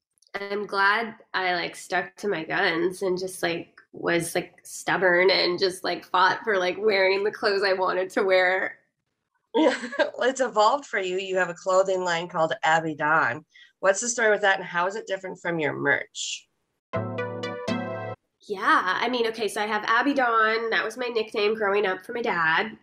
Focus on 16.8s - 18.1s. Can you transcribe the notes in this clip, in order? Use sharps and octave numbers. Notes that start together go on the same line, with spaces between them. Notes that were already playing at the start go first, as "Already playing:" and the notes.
A2 F#3 B3 C5 E5
B4 D5
B4 D5
A2 F#3 B3 C5 E5